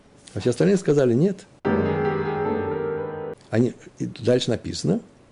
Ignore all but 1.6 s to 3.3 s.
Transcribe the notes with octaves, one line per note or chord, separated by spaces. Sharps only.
F#2 D#3 G#3 B3 D4 G4
G#4
G4
G#4
F#2 D#3 G#3 B3 D4 A4
A4
A#4
B4